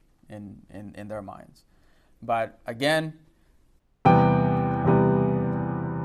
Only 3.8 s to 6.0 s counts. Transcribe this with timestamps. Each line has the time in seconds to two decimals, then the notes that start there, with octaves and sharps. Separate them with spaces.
4.05 E2 C3 G3 B3 G5
4.85 E2 C3 G3 B3